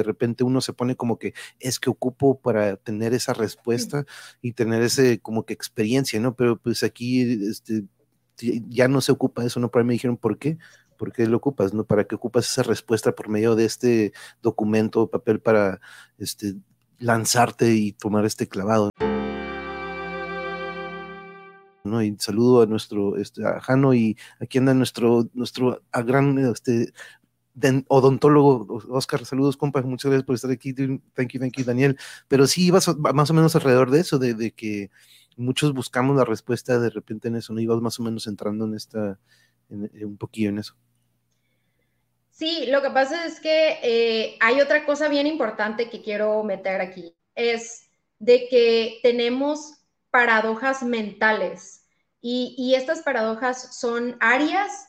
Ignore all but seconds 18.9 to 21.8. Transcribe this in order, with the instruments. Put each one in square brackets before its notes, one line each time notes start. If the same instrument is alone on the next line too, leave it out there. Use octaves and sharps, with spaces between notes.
[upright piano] C#2 [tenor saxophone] F3 [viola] G4 [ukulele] A4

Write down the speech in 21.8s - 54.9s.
¿no? Y saludo a nuestro, este, a Jano y aquí anda nuestro, nuestro a gran, este, odontólogo, Oscar, saludos, compa, muchas gracias por estar aquí, thank you, thank you, Daniel, pero sí ibas más o menos alrededor de eso, de, que muchos buscamos la respuesta de repente en eso, ¿no? Ibas más o menos entrando en esta, un poquillo en eso. Sí, lo que pasa es que eh, hay otra cosa bien importante que quiero meter aquí, es de que tenemos paradojas mentales y, estas paradojas son áreas